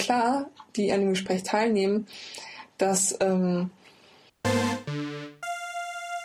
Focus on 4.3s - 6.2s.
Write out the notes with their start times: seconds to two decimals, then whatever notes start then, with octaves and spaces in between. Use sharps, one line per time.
4.45 G#2 A#3 B3 C5 A5 C6
4.87 D3
5.43 F5